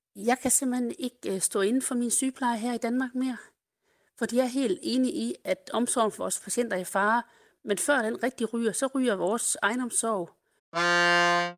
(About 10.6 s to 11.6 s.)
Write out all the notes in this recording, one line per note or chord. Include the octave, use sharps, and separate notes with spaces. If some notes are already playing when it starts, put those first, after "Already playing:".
F3 F4